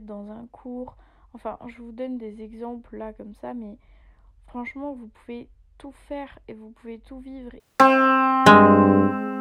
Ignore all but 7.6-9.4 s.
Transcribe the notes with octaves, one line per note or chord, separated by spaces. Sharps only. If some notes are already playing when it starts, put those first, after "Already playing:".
C4
G2 G#3